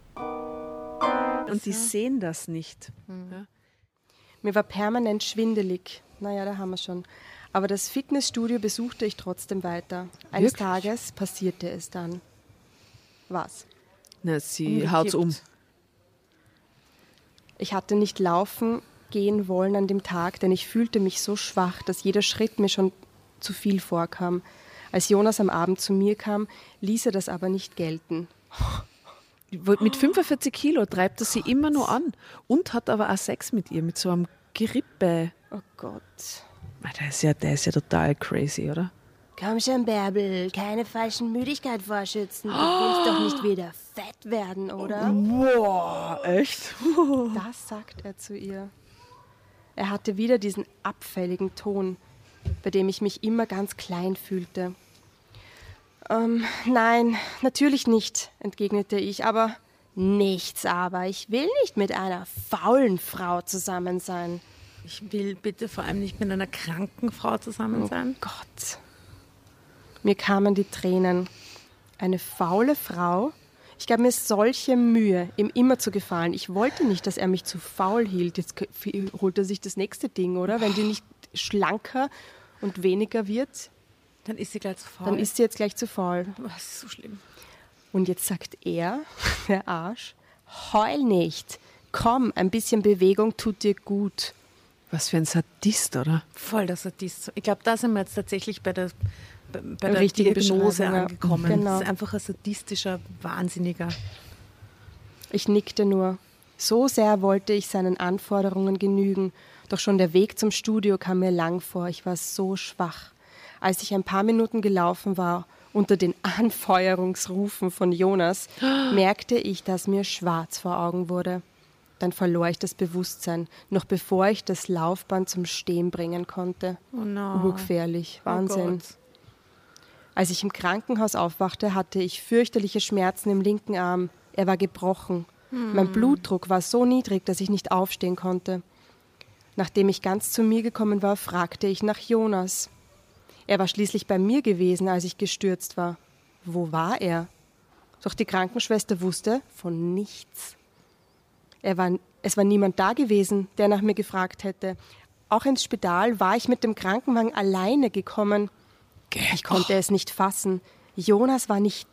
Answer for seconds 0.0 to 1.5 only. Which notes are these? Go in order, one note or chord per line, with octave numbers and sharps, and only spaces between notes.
D#3 B3 D6
B3 C4 D#4 B4 D5 C6 D6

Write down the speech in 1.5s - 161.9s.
das, und die ja. sehen das nicht. Ja. Mir war permanent schwindelig. Naja, da haben wir schon. Aber das Fitnessstudio besuchte ich trotzdem weiter. Eines Wirklich? Tages passierte es dann. Was? Na, sie Umgekippt. haut's um. Ich hatte nicht laufen gehen wollen an dem Tag, denn ich fühlte mich so schwach, dass jeder Schritt mir schon zu viel vorkam. Als Jonas am Abend zu mir kam, ließ er das aber nicht gelten. Mit 45 Kilo treibt er sie immer nur an und hat aber auch Sex mit ihr, mit so einem Gerippe. Oh Gott. Ah, Der ist ja, der ist ja total crazy, oder? Komm schon, Bärbel, keine falschen Müdigkeit vorschützen. Du willst doch nicht wieder fett werden, oder? Wow, echt? Das sagt er zu ihr. Er hatte wieder diesen abfälligen Ton, bei dem ich mich immer ganz klein fühlte. Ähm, nein, natürlich nicht, entgegnete ich, aber nichts aber. Ich will nicht mit einer faulen Frau zusammen sein. Ich will bitte vor allem nicht mit einer kranken Frau zusammen sein. Gott. Mir kamen die Tränen. Eine faule Frau? Ich gab mir solche Mühe, ihm immer zu gefallen. Ich wollte nicht, dass er mich zu faul hielt. Jetzt holt er sich das nächste Ding, oder? Wenn die nicht schlanker und weniger wird, Dann ist sie gleich zu faul. dann ist sie jetzt gleich zu faul. Oh, das ist so schlimm. Und jetzt sagt er, der Arsch, heul nicht. Komm, ein bisschen Bewegung tut dir gut. Was für ein Sadist, oder? Voll der Sadist. Ich glaube, da sind wir jetzt tatsächlich bei der, bei, bei der Richtige Diagnose ja. angekommen. Genau. Das ist einfach ein sadistischer Wahnsinniger. Ich nickte nur. So sehr wollte ich seinen Anforderungen genügen, doch schon der Weg zum Studio kam mir lang vor. Ich war so schwach. Als ich ein paar Minuten gelaufen war, unter den Anfeuerungsrufen von Jonas, merkte ich, dass mir schwarz vor Augen wurde. Dann verlor ich das Bewusstsein, noch bevor ich das Laufband zum Stehen bringen konnte. Oh no. Urgefährlich, Wahnsinn. Oh. Als ich im Krankenhaus aufwachte, hatte ich fürchterliche Schmerzen im linken Arm. Er war gebrochen. Mein Blutdruck war so niedrig, dass ich nicht aufstehen konnte. Nachdem ich ganz zu mir gekommen war, fragte ich nach Jonas. Er war schließlich bei mir gewesen, als ich gestürzt war. Wo war er? Doch die Krankenschwester wusste von nichts. Er war, es war niemand da gewesen, der nach mir gefragt hätte. Auch ins Spital war ich mit dem Krankenwagen alleine gekommen. Ich konnte es nicht fassen. Jonas war nicht